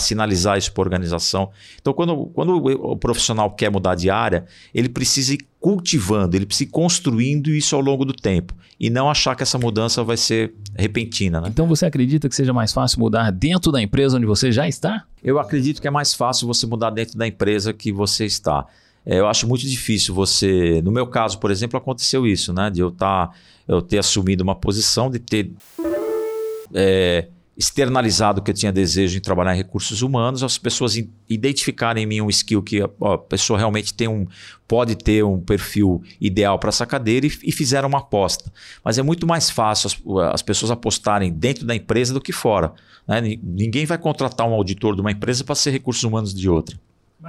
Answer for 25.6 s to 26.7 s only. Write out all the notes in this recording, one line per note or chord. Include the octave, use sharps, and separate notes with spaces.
E4
D5
F4
G#4
A4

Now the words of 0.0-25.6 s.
sinalizar isso para a organização. Então, quando, quando o profissional quer mudar de área, ele precisa ir cultivando, ele precisa ir construindo isso ao longo do tempo e não achar que essa mudança vai ser repentina. Né? Então, você acredita que seja mais fácil mudar dentro da empresa onde você já está? Eu acredito que é mais fácil você mudar dentro da empresa que você está. É, eu acho muito difícil você. No meu caso, por exemplo, aconteceu isso, né? De eu, tá, eu ter assumido uma posição, de ter.